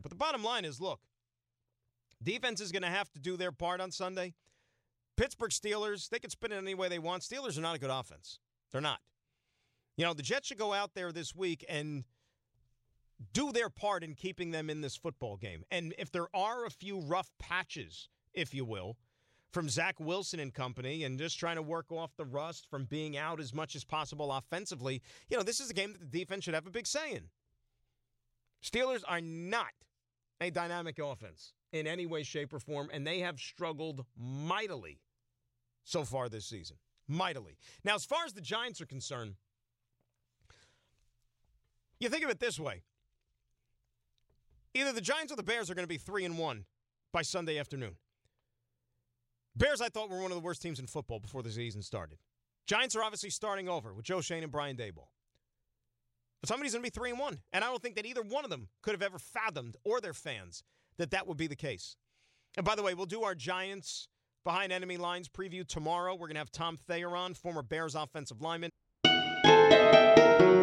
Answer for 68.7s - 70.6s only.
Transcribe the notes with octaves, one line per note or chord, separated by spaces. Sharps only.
F#5
A4 C5 G#5
C5 D#5 E5
E5 G5
A#4
F#3